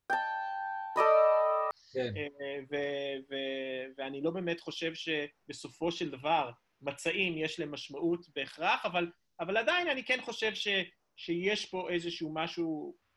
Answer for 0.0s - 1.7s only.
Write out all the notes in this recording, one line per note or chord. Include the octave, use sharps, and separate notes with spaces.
G5 A5
A4 D5 D#5 B5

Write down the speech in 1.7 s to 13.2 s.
כן. אה, ו- ו- ואני לא באמת חושב שבסופו של דבר מצעים יש להם משמעות בהכרח, אבל, אבל עדיין אני כן חושב ש... שיש פה איזשהו משהו